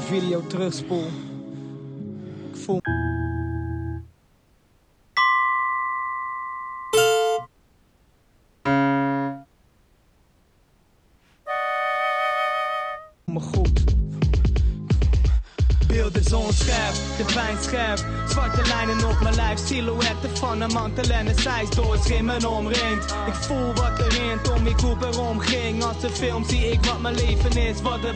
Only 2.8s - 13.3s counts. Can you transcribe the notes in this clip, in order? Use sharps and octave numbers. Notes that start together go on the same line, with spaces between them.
E2 A#2 E4 G#5 G6 G#6
C6 D6 B6
A4 F5
C#3
D5 D#5 F#5 C#6